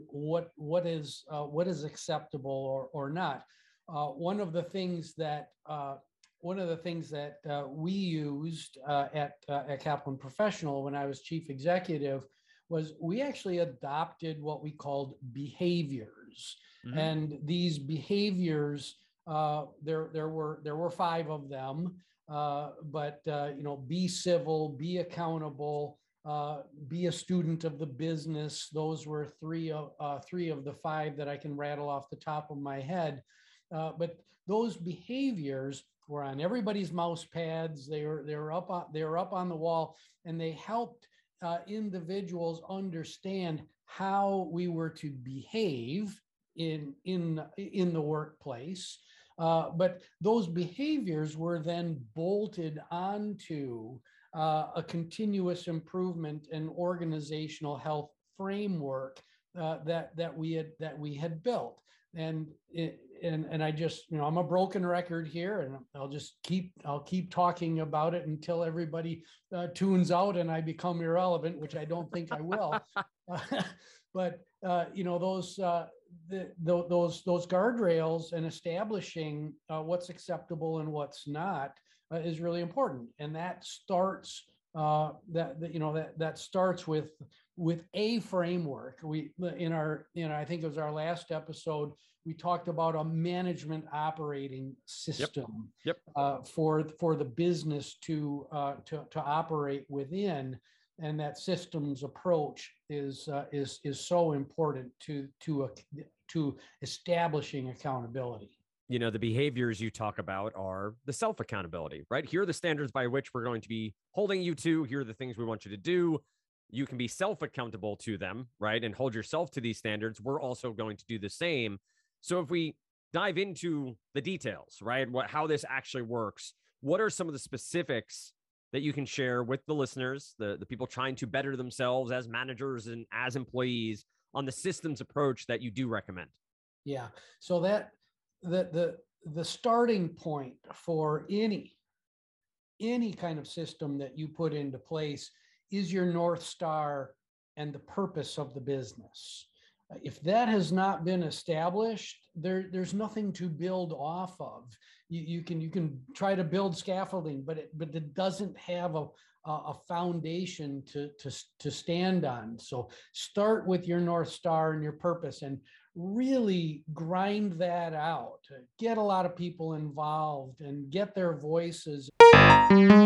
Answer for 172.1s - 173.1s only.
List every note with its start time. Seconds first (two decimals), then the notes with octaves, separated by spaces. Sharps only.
172.20 A#4
172.33 G1
172.50 A#5
172.70 G3
172.90 G#3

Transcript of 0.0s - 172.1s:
what what is uh, what is acceptable or, or not uh, one of the things that uh, one of the things that uh, we used uh, at, uh, at Kaplan Professional when I was chief executive was we actually adopted what we called behaviors. Mm-hmm. And these behaviors, uh, there, there, were, there were five of them, uh, but uh, you know, be civil, be accountable, be a student of the business. Those were three of, three of the five that I can rattle off the top of my head. but those behaviors were on everybody's mouse pads. They were they were up on they were up on the wall, and they helped uh, individuals understand how we were to behave in in in the workplace. Uh, but those behaviors were then bolted onto uh, a continuous improvement and organizational health framework uh, that that we had that we had built and it, and and I just you know I'm a broken record here, and I'll just keep I'll keep talking about it until everybody uh, tunes out and I become irrelevant, which I don't think I will. uh, but uh, you know those uh, the, the, those those guardrails and establishing uh, what's acceptable and what's not uh, is really important, and that starts uh, that, that, you know that that starts with with a framework. We in our you know I think it was our last episode we talked about a management operating system yep. Yep. Uh, for for the business to uh, to to operate within, and that systems approach is uh, is is so important to to a, to establishing accountability. You know the behaviors you talk about are the self accountability right? Here are the standards by which we're going to be holding you to. Here are the things we want you to do. You can be self accountable to them right? And hold yourself to these standards. We're also going to do the same. So if we dive into the details right? What how this actually works what are some of the specifics that you can share with the listeners the, the people trying to better themselves as managers and as employees on the systems approach that you do recommend. Yeah. So that the the the starting point for any any kind of system that you put into place is your north star and the purpose of the business if that has not been established there there's nothing to build off of. You, you can you can try to build scaffolding but it but it doesn't have a a foundation to to to stand on. So start with your north star and your purpose and really grind that out. Get a lot of people involved and get their voices